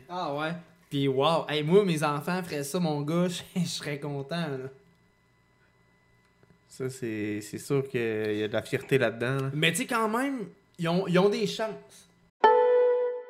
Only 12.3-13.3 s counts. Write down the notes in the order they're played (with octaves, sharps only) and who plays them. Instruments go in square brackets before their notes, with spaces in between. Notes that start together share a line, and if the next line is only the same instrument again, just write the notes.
[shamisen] A4 [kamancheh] B4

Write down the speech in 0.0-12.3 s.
Ah ouais. Puis wow, hey, moi, mes enfants feraient ça, mon gars, je je serais content, là. Ça, c'est sûr qu'il y a de la fierté là-dedans. là. Mais tu sais, quand même, ils ont, ils ont des chances.